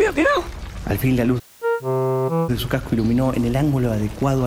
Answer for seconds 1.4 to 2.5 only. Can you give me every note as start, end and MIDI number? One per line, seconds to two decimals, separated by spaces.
1.63 1.75 70
1.82 2.27 48
2.30 2.44 52